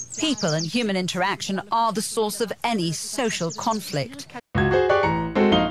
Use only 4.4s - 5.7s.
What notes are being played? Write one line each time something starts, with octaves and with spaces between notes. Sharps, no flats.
C#2 F#4 G#6
F#4 G#4 C5
G4 G#4 D5 C#6 F#6
A1 A#5 C#7
G#3 C4 F#4 A4
A#1 D#4 F5 G7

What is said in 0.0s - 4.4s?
People and human interaction are the source of any social conflict.